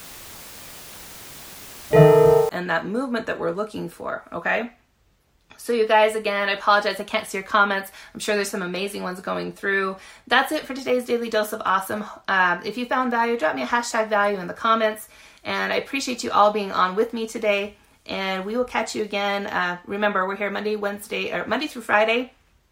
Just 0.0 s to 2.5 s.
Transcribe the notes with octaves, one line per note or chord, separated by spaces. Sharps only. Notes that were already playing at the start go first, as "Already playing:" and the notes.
D#3 A4 A#4 E5